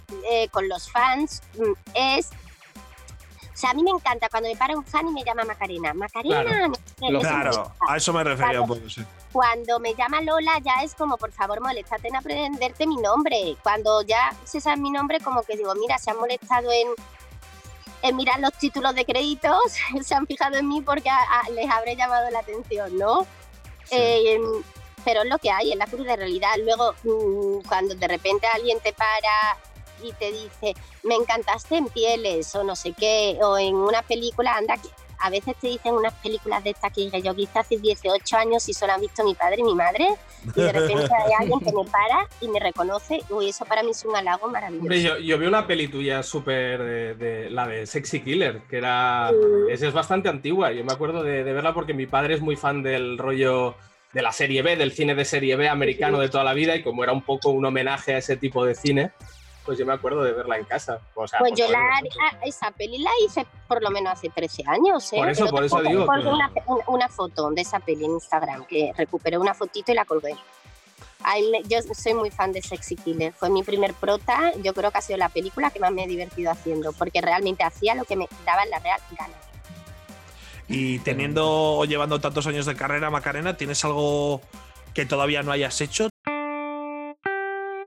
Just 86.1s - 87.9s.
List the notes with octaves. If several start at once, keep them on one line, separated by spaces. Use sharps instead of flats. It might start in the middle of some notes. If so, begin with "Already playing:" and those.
D4
G4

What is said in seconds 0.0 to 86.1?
eh, con los fans mm, es. O sea, a mí me encanta cuando me para un fan y me llama Macarena. Macarena, Claro. no sé qué, Lo- me Claro, a eso me refería un poco, sí. cuando me llama Lola ya es como, por favor, moléstate en aprenderte mi nombre. Cuando ya se sabe mi nombre, como que digo, mira, se han molestado en, en mirar los títulos de créditos, se han fijado en mí porque a- a- les habré llamado la atención, ¿no? Eh, pero es lo que hay, es la cruz de realidad. Luego, mm, cuando de repente alguien te para y te dice, me encantaste en pieles o no sé qué, o en una película, anda, a veces te dicen unas películas de estas que dije yo, quizás hace 18 años y solo han visto mi padre y mi madre, y de repente hay alguien que me para y me reconoce, uy, eso para mí es un halago maravilloso. Hombre, yo, yo vi una peli tuya súper de, de- la de Sexy Killer, que era. Mm. Es, es bastante antigua. Yo me acuerdo de, de verla porque mi padre es muy fan del rollo de la serie B, del cine de serie B americano de toda la vida, y como era un poco un homenaje a ese tipo de cine, pues yo me acuerdo de verla en casa. O sea, Pues yo la, esa peli la hice por lo menos hace 13 años. ¿eh? Por eso, Pero por eso digo colgué Una, foto de esa peli en Instagram, que recuperé una fotito y la colgué. Ay, yo soy muy fan de Sexy Killer. Fue mi primer prota. Yo creo que ha sido la película que más me he divertido haciendo, porque realmente hacía lo que me daba en la real gana. Y teniendo o llevando tantos años de carrera, Macarena, ¿tienes algo que todavía no hayas hecho?